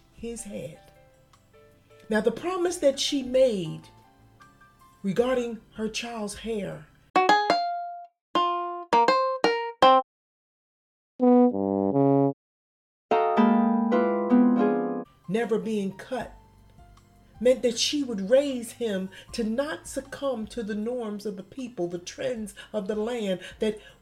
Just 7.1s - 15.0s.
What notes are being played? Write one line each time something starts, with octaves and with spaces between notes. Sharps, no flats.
F#4
G#4
F5
F4
A#3
C5
A#4
C4
B3
G2
C#3
F#4 A4 D#5 F5 G5 A#5
G#3 A#3 G5 A5 B5 F6
E4 F4 B4 D6
G#3 B3 C4
F3 D4 F4 G#4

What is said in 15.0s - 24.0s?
never being cut meant that she would raise him to not succumb to the norms of the people, the trends of the land, that